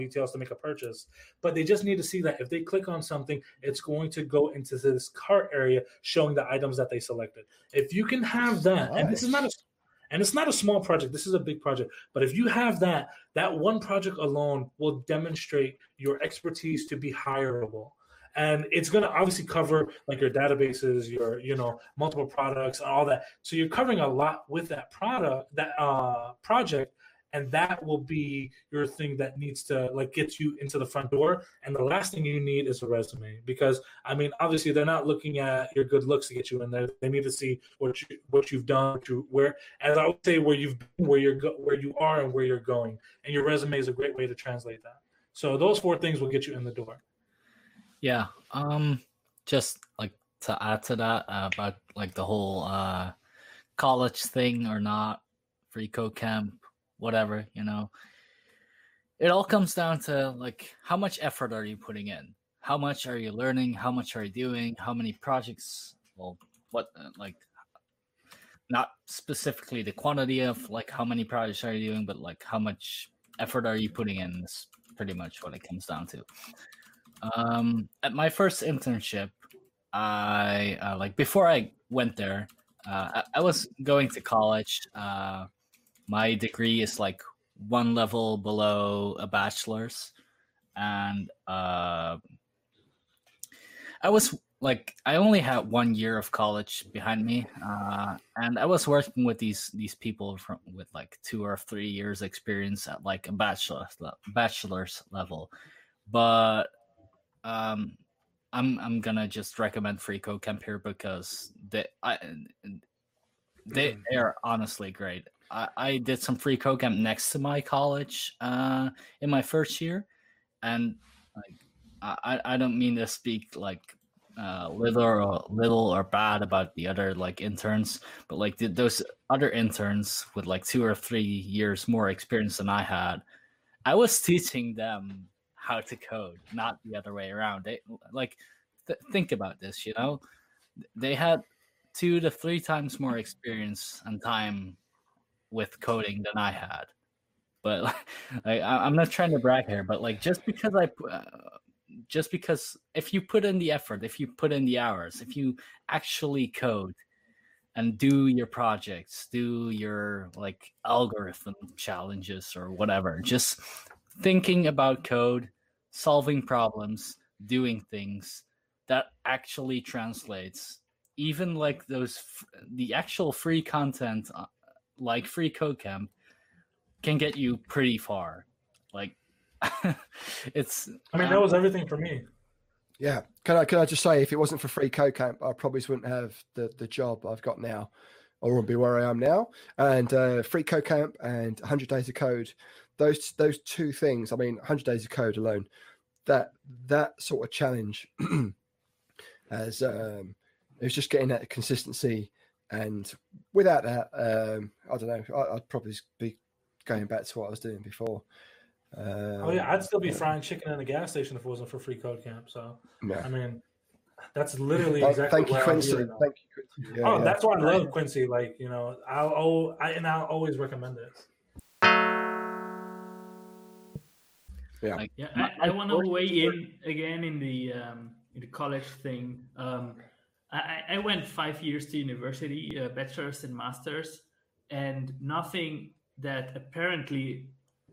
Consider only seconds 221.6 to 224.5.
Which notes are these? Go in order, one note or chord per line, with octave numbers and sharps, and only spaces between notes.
F#3 A3 D#5 F5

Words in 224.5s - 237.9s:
like Yeah, I, I want to weigh in again in the um, in the college thing. Um, I, I went five years to university, uh, bachelor's and masters, and nothing that apparently,